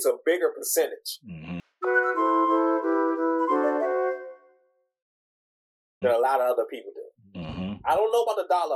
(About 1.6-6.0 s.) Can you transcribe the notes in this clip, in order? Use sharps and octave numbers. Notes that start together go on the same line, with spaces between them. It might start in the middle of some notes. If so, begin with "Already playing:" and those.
F#4 B4 E6
F#6
E6
E4 A4 C5 C6
E4 A4 C5
E4 G4 B4
E4 B4
B5
D4 F#4 A4 C5 C6
D5
F#4 C5 E5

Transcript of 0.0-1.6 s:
a bigger percentage mm-hmm.